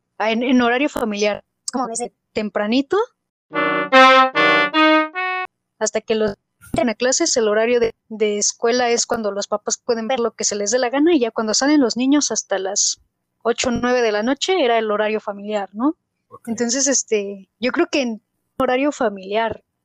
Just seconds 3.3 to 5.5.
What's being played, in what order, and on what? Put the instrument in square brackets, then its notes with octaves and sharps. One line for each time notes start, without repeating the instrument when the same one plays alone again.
[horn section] F#2 D#3 F#3 D4
C4
G2 D#3 F#3 D4
D#4
F#4